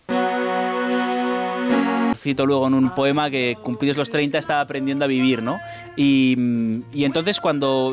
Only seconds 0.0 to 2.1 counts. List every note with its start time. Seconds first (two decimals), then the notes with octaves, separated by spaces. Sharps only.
0.09 F#3 B3 F#4
0.89 F#3 B3 F#4
1.69 F#3 A#3 C#4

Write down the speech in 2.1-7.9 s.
cito luego en un poema, que cumplidos los 30 estaba aprendiendo a vivir, ¿no? Y, y entonces cuando